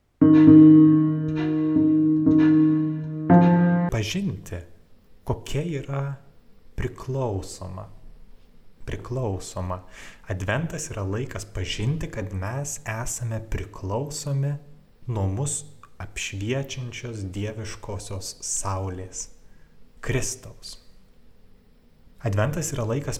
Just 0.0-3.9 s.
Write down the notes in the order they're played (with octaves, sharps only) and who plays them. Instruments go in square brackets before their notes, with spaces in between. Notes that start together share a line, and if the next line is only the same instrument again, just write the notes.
[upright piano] D#3
D#3
D#3
D#3
F3